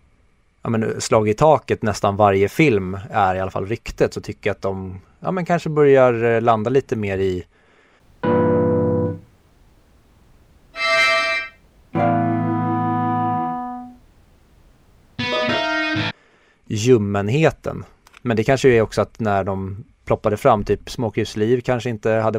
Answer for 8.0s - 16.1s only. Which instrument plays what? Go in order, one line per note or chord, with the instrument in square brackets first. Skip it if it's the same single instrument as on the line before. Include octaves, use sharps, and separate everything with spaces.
[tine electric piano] G2 A#2 E3 B4
[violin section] E5 D6 E6 G6 A#6 C7
[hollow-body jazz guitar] A2 D5 F5 [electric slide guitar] E3 [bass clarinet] B3
[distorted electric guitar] B3
[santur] D#5
[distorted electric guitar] D#4 [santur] E5 F5
[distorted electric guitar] A2 E3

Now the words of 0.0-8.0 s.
ja, men, slag i taket nästan varje film är i alla fall ryktet så tycker jag att de ja, men kanske börjar eh, landa lite mer i